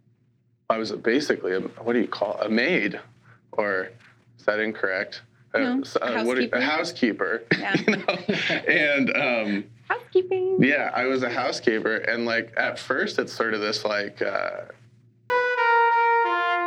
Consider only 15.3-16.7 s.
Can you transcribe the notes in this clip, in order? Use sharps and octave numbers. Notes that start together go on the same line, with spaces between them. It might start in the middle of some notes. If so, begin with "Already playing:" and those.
Already playing: B4
A#4
A#4
F4